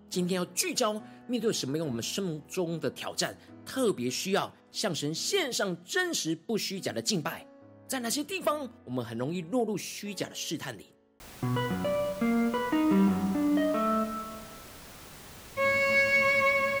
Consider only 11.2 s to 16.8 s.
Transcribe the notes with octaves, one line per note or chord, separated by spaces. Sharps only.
B2
B4
F#2
D5
A#3
B4
D#4
G3
F#2
D4
D#5
A3
C#5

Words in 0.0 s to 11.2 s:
今天要聚焦面对什么样我们生命中的挑战，特别需要向神献上真实不虚假的敬拜。在哪些地方我们很容易落入虚假的试探里，